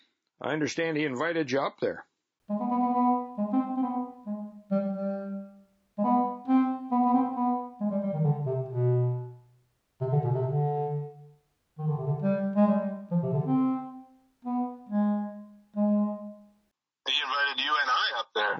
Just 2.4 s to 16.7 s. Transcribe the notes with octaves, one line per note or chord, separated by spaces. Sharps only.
G#3
B3
B3
B3
B3
G#3
C4
C4
B3
G#3
G3
G3
G#3
B3
C4
B3
B3
C4
B3
G#3
G3
G3
D#3
D3
C3
B2
C3
D3
B2
C3
D3
D#3
D3
C3
D3
G3
G#3
G3
F3
C3
D3
C4
B3
G#3
G#3